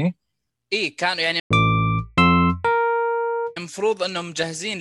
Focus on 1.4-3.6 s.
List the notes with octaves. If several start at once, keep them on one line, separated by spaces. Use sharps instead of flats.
A1 D6
F2 C6 E6
A#4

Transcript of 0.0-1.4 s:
إيه. اي كانوا يعني